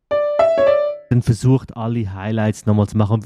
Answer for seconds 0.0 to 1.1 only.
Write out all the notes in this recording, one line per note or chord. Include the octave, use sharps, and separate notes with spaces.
D5
E5
C#5
D5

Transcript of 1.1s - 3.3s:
dann versucht, alle Highlights nochmal zu machen.